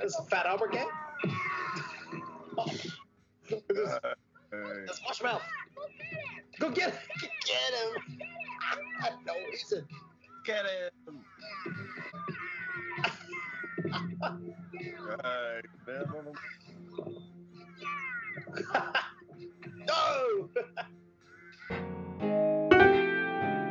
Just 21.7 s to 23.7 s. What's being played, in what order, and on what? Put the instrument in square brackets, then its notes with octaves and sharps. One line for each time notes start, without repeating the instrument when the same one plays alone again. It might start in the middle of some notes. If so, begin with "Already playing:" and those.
Already playing: [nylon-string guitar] F2 D3 F#3 A#3
D#3 G#3 C4 D#4 G#4
[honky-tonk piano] F#4
[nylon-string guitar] F3 A3 C4 E4 A4 [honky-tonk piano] G4
[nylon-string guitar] C#3 E3 G#3 B3 D4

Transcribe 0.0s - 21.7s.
This is Fat Albert gang. Oh. Look at. Uh, hey. That's Marshmallow. Go get him. Go get him. Get him. no reason. Get him! Hey, never- no.